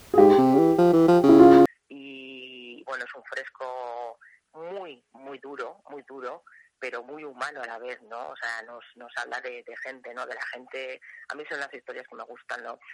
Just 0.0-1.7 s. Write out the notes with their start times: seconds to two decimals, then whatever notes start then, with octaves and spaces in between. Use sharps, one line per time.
0.14 G#4
0.18 G#2 G4
0.38 C3
0.54 C#3
0.59 E3
0.78 F3
0.93 E3
1.08 F3
1.24 C#3 E4
1.39 F4